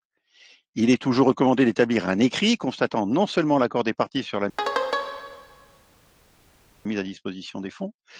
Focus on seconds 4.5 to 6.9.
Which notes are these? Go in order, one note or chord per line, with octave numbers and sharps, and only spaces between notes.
G#4
C#5
C5
C#5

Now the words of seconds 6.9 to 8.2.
mise à disposition des fonds,